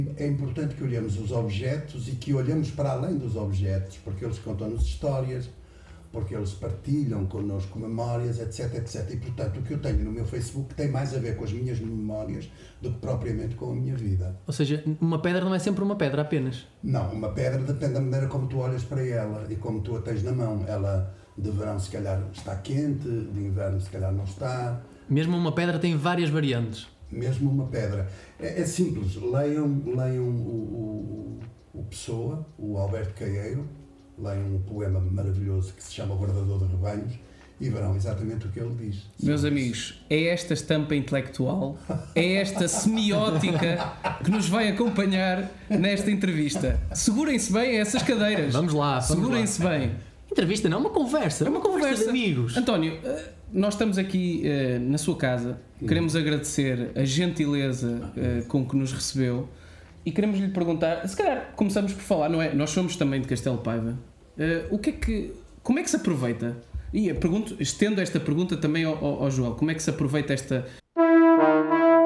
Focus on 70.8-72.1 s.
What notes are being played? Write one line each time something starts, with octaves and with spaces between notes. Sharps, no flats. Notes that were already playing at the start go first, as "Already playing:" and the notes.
E4
D#3
E4